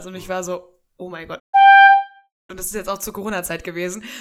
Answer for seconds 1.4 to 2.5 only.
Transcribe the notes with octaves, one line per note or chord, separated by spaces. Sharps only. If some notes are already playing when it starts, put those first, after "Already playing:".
G5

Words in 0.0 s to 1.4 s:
Und ich war so, oh mein Gott.